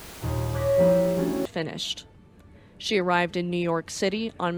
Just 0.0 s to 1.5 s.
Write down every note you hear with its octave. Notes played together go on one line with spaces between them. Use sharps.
D#2 A#2
C#5 D6 F#6 G#6 A#6 B6
F3 G3 A#3 E4 B4
G3 A3 C#4 D4 F#4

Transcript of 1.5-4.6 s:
finished. She arrived in New York City on